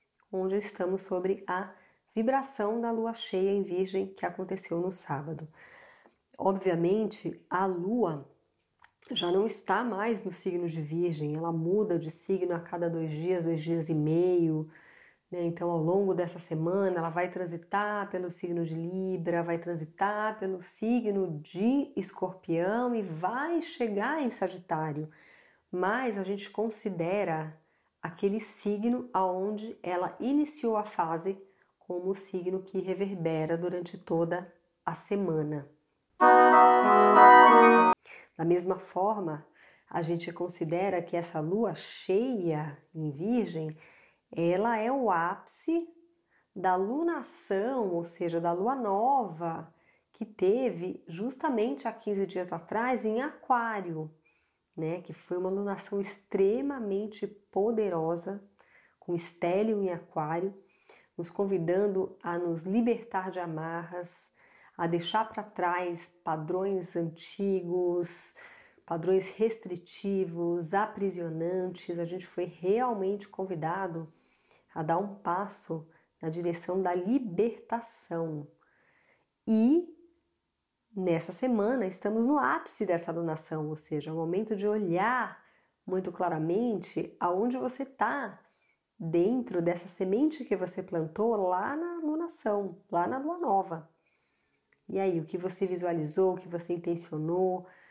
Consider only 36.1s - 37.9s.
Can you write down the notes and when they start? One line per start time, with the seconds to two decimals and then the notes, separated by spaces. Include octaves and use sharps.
36.21 B3 D#4 F#4
36.52 B3 F#4 E5
36.83 G#3 B3 F#4
37.15 B3 D#4 F#4 B5
37.46 A#3 D#4 F#4 C#6
37.62 D#6
37.77 F#3